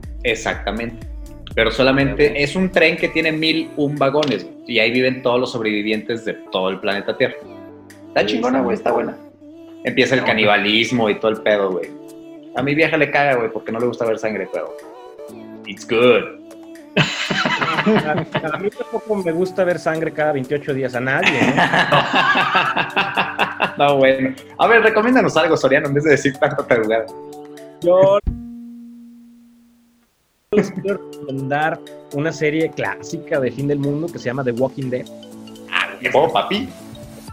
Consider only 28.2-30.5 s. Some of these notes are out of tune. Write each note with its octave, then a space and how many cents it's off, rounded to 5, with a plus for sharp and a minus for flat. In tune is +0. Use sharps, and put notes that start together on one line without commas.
A#3 +25